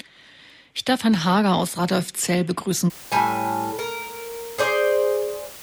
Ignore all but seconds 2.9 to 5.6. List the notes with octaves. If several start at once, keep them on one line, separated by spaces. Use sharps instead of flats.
A2 G3 G#5
A#4
G#4 C5 D5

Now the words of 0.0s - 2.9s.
Ich darf Herrn Hager aus Radolfzell begrüßen.